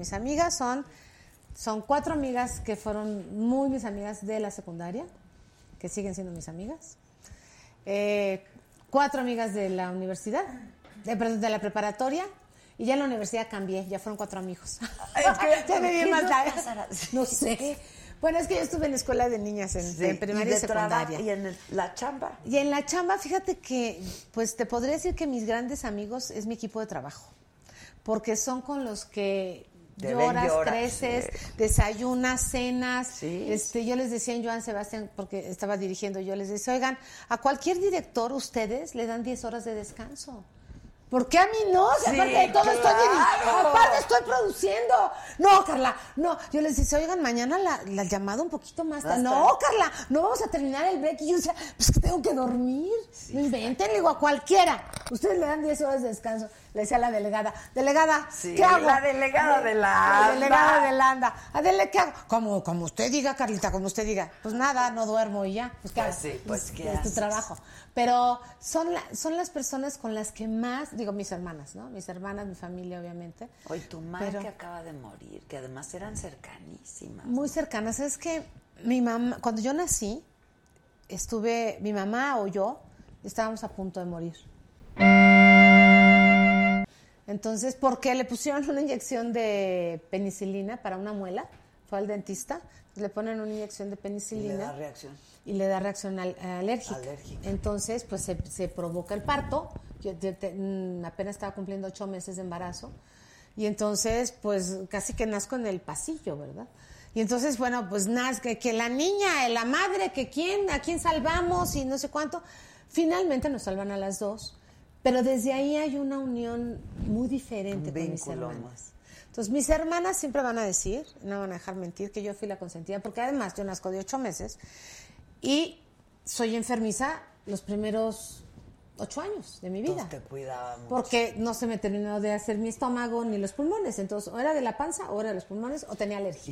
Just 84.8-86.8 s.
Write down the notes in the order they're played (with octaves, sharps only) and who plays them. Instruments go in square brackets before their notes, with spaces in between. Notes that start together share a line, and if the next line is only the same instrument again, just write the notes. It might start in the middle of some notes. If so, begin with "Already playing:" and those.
[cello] G3 F5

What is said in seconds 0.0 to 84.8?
Mis amigas son, son cuatro amigas que fueron muy mis amigas de la secundaria, que siguen siendo mis amigas. Eh, cuatro amigas de la universidad, de, perdón, de la preparatoria. Y ya en la universidad cambié, ya fueron cuatro amigos. Es que, ya me vi ¿qué más? No sé. Bueno, es que yo estuve en la escuela de niñas en, Sí, en primaria y, de secundaria. Y en el- la chamba. Y en la chamba, fíjate que, pues te podría decir que mis grandes amigos es mi equipo de trabajo. Porque son con los que Lloras, llorar, creces, sí. desayunas, cenas. Sí. Este, yo les decía en Joan Sebastián, porque estaba dirigiendo, yo les decía, oigan, a cualquier director ustedes le dan 10 horas de descanso. ¿Por qué a mí no? Si Sí, aparte de todo estoy dirigiendo, aparte estoy produciendo. No, Carla, no. Yo les decía, oigan, mañana la, la llamada un poquito más tarde. No, Carla, no vamos a terminar el break. Y yo decía, pues que tengo que dormir. No inventen, digo a cualquiera. Ustedes le dan 10 horas de descanso. Le decía a la delegada, delegada, Sí, ¿qué hago? la delegada de la delegada de la ANDA. Adele, ¿qué hago? Como, como usted diga, Carlita, como usted diga. Pues nada, no duermo y ya. Pues, ¿qué Pues sí, pues, ¿qué es tu trabajo. Pero son, la- son las personas con las que más, digo, mis hermanas, ¿no? Mis hermanas, mi familia, obviamente. Oye, tu madre Pero- que acaba de morir, que además eran cercanísimas. Muy cercanas. Es que mi mamá, cuando yo nací, estuve, mi mamá o yo estábamos a punto de morir.